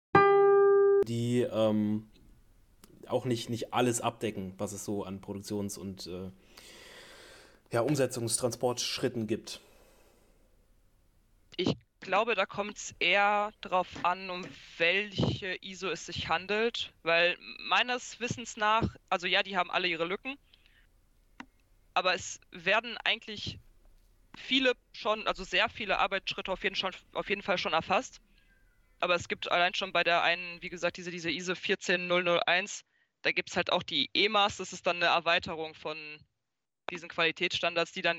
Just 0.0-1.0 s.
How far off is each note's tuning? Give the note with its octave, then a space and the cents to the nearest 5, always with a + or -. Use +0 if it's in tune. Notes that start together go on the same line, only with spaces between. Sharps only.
G4 +30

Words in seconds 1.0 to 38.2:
die ähm, auch nicht, nicht alles abdecken, was es so an Produktions- und äh, ja, Umsetzungstransportschritten gibt. Ich glaube, da kommt es eher darauf an, um welche ISO es sich handelt, weil meines Wissens nach, also ja, die haben alle ihre Lücken, aber es werden eigentlich viele schon, also sehr viele Arbeitsschritte auf jeden, schon, auf jeden Fall schon erfasst. Aber es gibt allein schon bei der einen, wie gesagt, diese, diese ISO 14001, da gibt es halt auch die EMAS, das ist dann eine Erweiterung von diesen Qualitätsstandards, die dann